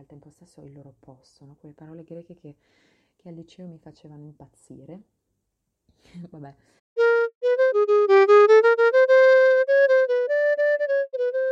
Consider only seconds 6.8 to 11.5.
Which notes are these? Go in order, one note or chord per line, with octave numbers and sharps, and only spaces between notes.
A#4
B4
C5
G#4
G#4
G4
G#4
A4
A#4
A#4
C5
C5
C#5
C5
B4
D5
D5
D5
C#5
C5
B4
C5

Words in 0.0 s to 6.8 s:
al tempo stesso il loro opposto, no? quelle parole greche che, che al liceo mi facevano impazzire. Vabbè,